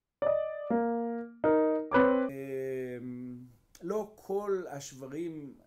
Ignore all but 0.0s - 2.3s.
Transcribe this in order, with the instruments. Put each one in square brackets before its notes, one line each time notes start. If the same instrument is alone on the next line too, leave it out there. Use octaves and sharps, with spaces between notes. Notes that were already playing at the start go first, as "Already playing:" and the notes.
[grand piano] D5 D#5
A#3
D#4 A#4
C4 B4 C#5 D6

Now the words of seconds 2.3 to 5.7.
ולא כל השברים